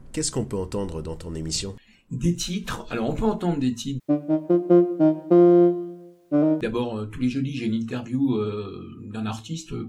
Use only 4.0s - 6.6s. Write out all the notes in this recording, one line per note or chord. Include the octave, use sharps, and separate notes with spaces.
D3
D#3
F3
F3
D#3
F3
D3
D#3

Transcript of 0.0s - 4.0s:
Qu'est-ce qu'on peut entendre dans ton émission? Des titres. Alors on peut entendre des titres.